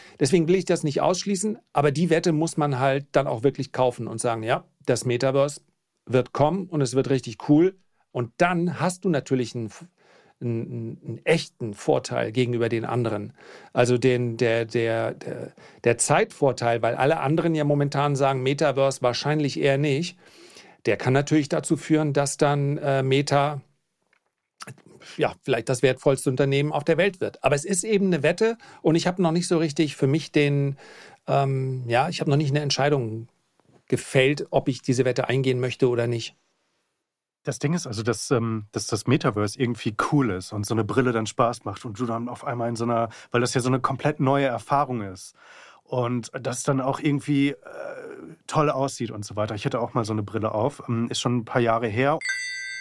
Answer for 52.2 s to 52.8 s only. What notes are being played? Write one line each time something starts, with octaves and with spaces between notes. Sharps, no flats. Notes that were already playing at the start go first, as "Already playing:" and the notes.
G6 B6 C7